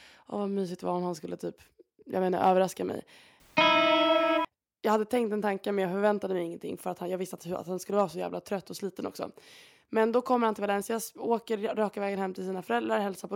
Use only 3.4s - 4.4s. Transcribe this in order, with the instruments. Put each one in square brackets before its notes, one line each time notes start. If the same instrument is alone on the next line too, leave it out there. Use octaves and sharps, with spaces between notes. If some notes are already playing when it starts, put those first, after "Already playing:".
[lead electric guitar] D#4 E4